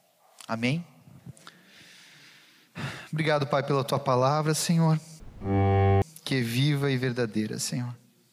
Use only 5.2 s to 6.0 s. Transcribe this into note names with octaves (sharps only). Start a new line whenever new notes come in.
G2